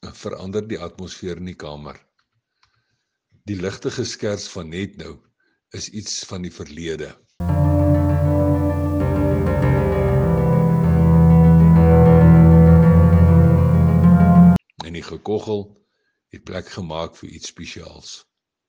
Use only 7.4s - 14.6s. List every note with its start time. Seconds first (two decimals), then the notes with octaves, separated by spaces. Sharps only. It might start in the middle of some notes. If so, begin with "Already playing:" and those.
Already playing: F2
7.48 D3
7.64 D4
7.79 D3
7.94 A3
8.09 D3
8.25 B3
8.40 D3
8.54 D4
8.69 D4
8.85 D4
9.00 C2
9.16 C2
9.31 G#3
9.46 C2
9.62 C2
9.77 G#3
9.92 G#3
10.08 C3
10.22 E3
10.37 B3
10.52 G#3
10.69 E3
10.83 E2
10.99 B3
11.13 G#3
11.30 B3
11.44 B3
11.60 G#3
11.76 E2
11.91 B2
12.05 E2
12.21 E2
12.35 A3
12.51 A3
12.66 F2
12.82 F2
12.97 C3
13.12 F2
13.28 E3
13.43 F2
13.57 C4
13.73 G#3
13.88 G#3
14.03 F3
14.20 G#3
14.35 F3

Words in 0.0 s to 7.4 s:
verander die atmosfeer in die kamer. Die ligte geskers van net nou is iets van die verlede